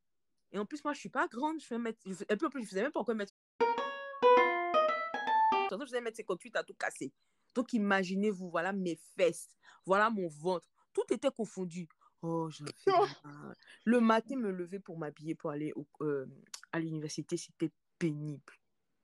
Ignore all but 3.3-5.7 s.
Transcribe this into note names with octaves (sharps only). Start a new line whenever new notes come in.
A#4
C#5
B4
F4
D#5
E5
G#5
A5
G4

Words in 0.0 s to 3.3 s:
Et en plus, moi, je suis pas grande. Je fais un mètre, je, fais- un peu plus, je faisais même pas encore mètre